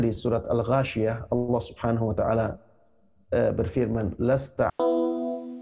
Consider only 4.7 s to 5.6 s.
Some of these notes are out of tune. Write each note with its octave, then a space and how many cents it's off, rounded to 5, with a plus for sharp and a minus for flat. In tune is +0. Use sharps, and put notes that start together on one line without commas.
B3 +15 E4 +20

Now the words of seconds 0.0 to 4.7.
di surat Al-Ghashiyah Allah Subhanahu wa taala uh, berfirman, "Lasta